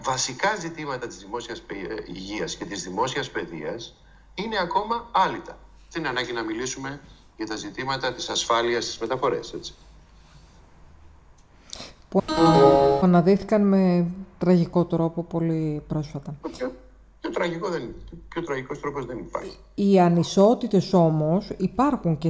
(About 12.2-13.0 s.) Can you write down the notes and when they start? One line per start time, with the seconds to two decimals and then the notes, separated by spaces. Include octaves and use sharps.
12.29 D#4
12.37 E3
12.46 D#4
12.54 C#3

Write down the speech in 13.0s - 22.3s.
αναδύθηκαν με τραγικό τρόπο πολύ πρόσφατα. Okay τραγικό δεν, πιο τραγικός τρόπος δεν υπάρχει. Οι ανισότητες όμως υπάρχουν και